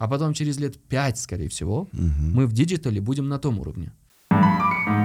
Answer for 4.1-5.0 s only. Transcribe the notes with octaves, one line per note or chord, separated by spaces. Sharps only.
G2
B5
D6
C#7
G#2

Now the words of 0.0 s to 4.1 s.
А потом через лет пять, скорее всего, Мгм. мы в digital е будем на том уровне.